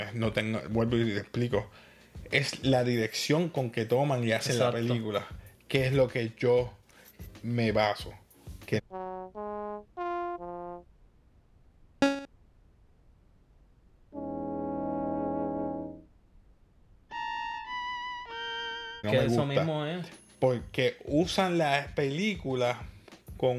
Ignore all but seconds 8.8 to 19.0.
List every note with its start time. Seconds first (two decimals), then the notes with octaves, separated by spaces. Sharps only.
8.92 F#3
9.36 G#3
9.98 F4
10.39 F3
12.02 C#4
14.13 E2 G#3 C#4 D#4
17.12 A5 A#5
17.67 B5
18.28 A#4 G6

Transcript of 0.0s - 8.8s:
no, tengo, vuelvo y le explico. Es la dirección con que toman y hacen Exacto. la película. Que es lo que yo me baso. Que